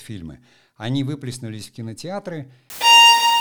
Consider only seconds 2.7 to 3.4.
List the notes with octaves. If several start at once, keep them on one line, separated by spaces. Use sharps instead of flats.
A#5